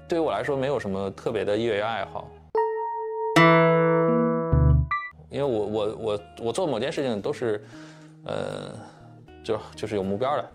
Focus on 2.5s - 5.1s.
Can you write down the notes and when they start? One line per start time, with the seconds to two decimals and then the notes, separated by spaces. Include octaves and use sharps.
2.55 A4 A#5
3.36 E3
4.08 A#3
4.52 D2 B2 D3
4.91 D6 B6